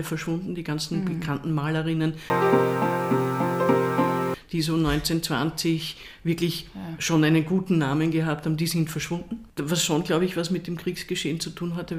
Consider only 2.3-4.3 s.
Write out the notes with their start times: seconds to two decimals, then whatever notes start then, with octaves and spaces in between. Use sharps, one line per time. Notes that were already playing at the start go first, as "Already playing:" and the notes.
Already playing: C3 F3 A#4 C5 D#5
2.42 G4
2.52 C3 A#4
2.82 F3
3.11 C3
3.40 F3
3.60 C5
3.69 C3 A#4
3.98 F3 C4